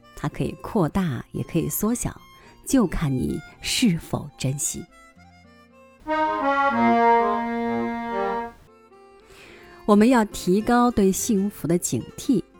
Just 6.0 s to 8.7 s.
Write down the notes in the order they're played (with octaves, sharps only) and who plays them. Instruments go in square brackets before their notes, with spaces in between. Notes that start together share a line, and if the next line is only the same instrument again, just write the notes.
[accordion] D#4
G#3
C#4
A#2 A#3
G#3
A#2
G3